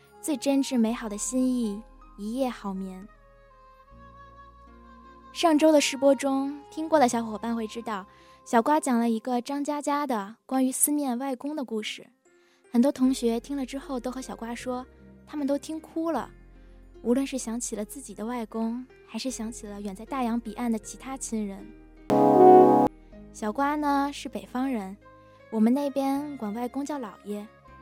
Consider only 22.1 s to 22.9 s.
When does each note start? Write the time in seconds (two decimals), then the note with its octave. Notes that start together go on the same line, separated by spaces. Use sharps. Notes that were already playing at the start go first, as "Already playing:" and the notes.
Already playing: C#3 G#3 B3 D#4
22.34 F#4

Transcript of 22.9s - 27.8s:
小瓜呢是北方人，我们那边管外公叫姥爷。